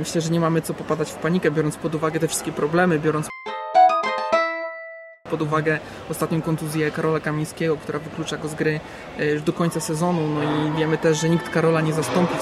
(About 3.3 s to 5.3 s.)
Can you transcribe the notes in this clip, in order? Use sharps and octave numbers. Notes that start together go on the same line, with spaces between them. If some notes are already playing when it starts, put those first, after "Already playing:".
Already playing: C6
A4 C5 D#5
E4 F#5
D#6
A4 C5 D#5 C6
A5
E4 E5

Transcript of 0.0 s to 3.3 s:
Myślę, że nie mamy co popadać w panikę, biorąc pod uwagę te wszystkie problemy, biorąc